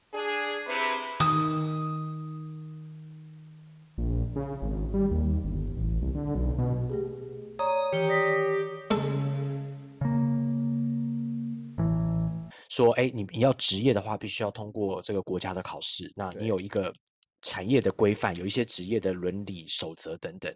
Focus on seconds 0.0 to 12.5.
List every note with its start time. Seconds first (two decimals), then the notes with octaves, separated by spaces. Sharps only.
0.14 D4 G#4
0.67 C3 C4 E4 B4
1.20 D#3 D#6
3.98 A#1
4.36 C#3
4.62 G#1
4.94 G3
5.11 D#2
5.44 G1
5.77 A1
6.02 C2
6.15 D3
6.35 B1
6.58 B2
6.90 A3 G4 G#4
7.59 C#5 D5 A#5 D#6
7.92 D#3 E3 G4 C#7 G7
8.09 D5 D#6 A#6 B6
8.91 C#3 G#3 A4
10.01 C#3 A#3
11.78 A1 E3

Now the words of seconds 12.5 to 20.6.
说，哎，你你要职业的话，必须要通过这个国家的考试，那你有一个产业的规范，有一些职业的伦理守则等等。